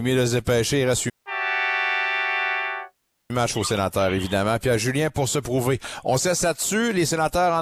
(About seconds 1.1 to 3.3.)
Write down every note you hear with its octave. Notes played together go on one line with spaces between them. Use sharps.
F#4 G4 C#5 E5 F#5 A5